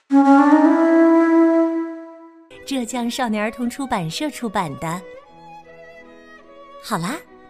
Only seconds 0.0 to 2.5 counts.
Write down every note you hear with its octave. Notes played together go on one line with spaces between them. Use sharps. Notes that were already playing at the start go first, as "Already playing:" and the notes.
C#4
C#4
D4
D#4
E4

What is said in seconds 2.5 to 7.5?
浙江少年儿童出版社出版的。好啦，